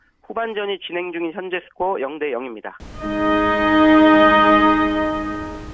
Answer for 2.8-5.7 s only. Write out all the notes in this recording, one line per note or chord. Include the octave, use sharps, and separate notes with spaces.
G#3 D#4 D#5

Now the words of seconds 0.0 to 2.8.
후반전이 진행 중인 현재 스코어 0대 0입니다.